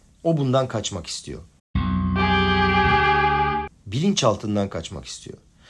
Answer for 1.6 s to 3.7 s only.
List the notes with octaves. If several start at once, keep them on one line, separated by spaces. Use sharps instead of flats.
B1 F2
G4 G#4
D2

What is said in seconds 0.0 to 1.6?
O bundan kaçmak istiyor.